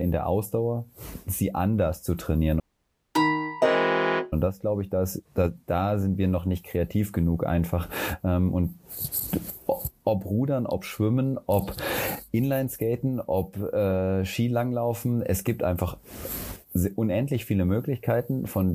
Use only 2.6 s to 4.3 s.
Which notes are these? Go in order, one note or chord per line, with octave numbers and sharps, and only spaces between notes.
D#3 A#5 B5
E3 G#3 C4 F#4 A#4 D#5